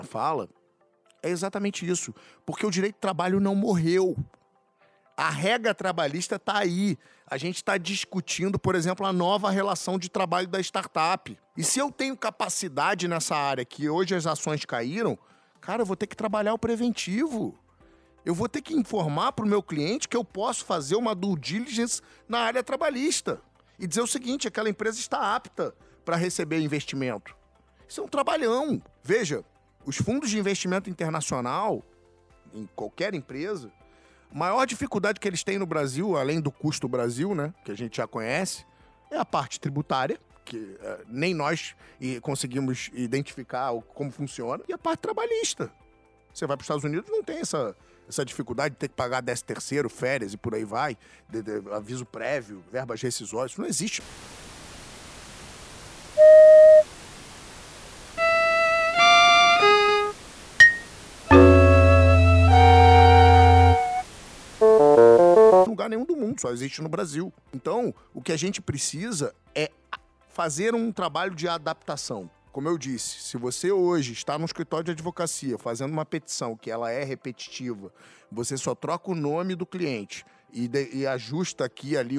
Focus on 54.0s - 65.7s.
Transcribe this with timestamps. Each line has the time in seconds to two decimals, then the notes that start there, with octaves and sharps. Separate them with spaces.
56.18 D#5
58.19 E5
58.96 F5 D6
59.58 G#4 D#6
60.60 A#6
61.31 F2 C#4 F#4 B4 C#5 E5
62.51 A#4 F#5 G5
64.61 A3
64.79 D3
64.97 A#2
65.18 F3
65.36 A3
65.52 F#3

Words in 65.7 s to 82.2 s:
em lugar nenhum do mundo, só existe no Brasil. Então, o que a gente precisa é fazer um trabalho de adaptação. Como eu disse, se você hoje está no escritório de advocacia fazendo uma petição que ela é repetitiva, você só troca o nome do cliente e, de, e ajusta aqui ali